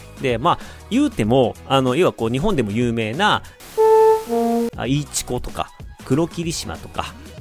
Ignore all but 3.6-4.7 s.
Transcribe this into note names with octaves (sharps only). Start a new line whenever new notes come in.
A4
A#3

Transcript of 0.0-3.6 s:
で、まあ言うても、あの、要はこう日本でも有名な、